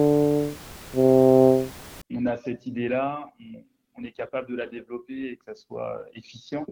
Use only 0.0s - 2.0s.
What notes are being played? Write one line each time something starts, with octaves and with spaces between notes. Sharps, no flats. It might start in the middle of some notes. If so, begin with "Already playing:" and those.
Already playing: D3
C3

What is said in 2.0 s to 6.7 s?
On a cette idée-là, on, on, est capable de la développer et que ça soit efficient.